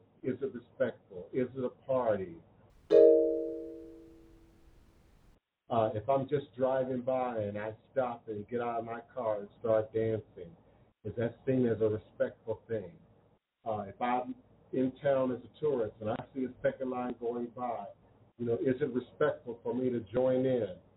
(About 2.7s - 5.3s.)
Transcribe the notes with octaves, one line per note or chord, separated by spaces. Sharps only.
E4 G#4 A#4 C#5 D#5